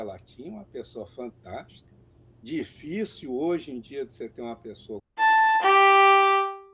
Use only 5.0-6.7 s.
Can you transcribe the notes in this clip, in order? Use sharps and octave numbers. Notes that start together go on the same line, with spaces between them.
A5
G4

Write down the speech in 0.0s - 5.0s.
ela tinha, uma pessoa fantástica, difícil hoje em dia de você ter uma pessoa